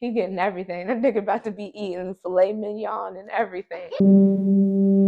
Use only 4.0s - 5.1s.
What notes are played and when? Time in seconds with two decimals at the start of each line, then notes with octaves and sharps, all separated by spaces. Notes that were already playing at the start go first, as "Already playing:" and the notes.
Already playing: G3
4.38 G3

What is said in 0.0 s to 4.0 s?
he getting everything. That nigga about to be eating filet mignon and everything.